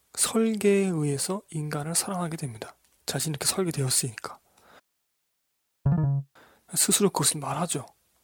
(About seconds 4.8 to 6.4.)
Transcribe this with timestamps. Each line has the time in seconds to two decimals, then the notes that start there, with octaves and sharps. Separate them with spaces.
5.86 C#3
5.92 F3
5.98 D#3
6.03 C#3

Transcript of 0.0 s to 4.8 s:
설계에 의해서 인간을 사랑하게 됩니다. 자신이 이렇게 설계되었으니까